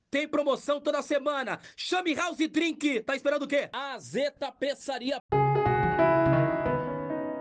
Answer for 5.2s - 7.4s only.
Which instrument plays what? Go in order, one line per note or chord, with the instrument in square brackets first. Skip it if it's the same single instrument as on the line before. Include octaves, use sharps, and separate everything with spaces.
[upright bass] C#3 [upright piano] G#4
[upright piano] G#4
[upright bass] B2 [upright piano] F#4
[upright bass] E3
D#3
[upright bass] C#3 [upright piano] E4
[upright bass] C#3
[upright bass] D#3 [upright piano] D#4
[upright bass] D#3 [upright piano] B3
[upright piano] C#4
D#4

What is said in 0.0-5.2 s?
tem promoção toda semana. Chame House Drink. Tá esperando o quê? A Zeta Peçaria